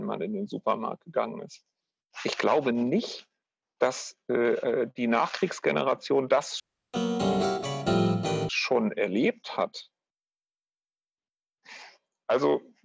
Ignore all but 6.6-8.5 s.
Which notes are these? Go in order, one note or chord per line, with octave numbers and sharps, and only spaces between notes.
F#3 A#3 B3
B1 F#2 D3 G3 C#4 C6
E4 F#4 G4 C#5 F5
C#3 C#5 D5 B5
A2 F3 G3 C4 D#4 F4
A1 D#3 D4 B4 G5